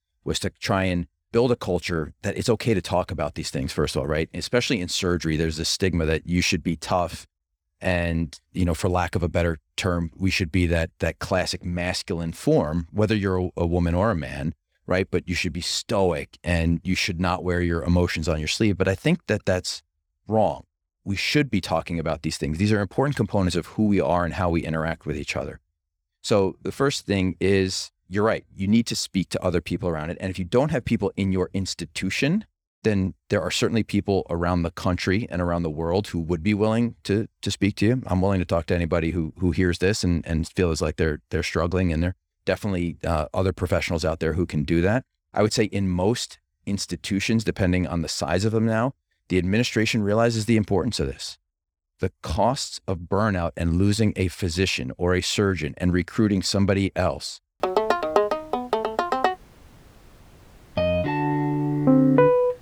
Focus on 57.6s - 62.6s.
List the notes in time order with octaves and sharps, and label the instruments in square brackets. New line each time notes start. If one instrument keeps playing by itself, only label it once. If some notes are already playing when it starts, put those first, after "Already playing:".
[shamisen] F#3
A3
F4
D#3
G#3
D#4
B3
A3
A3
F4
C4
F#4
[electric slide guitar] F2 D#5
D3 F#4 A5
[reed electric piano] C4
B4